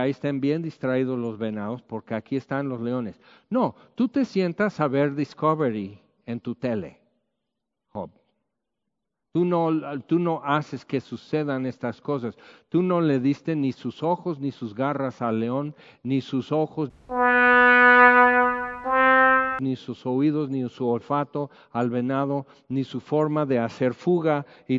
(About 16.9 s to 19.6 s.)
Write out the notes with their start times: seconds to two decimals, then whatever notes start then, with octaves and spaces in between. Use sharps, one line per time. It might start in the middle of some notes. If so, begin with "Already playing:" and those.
17.11 B3
18.85 C4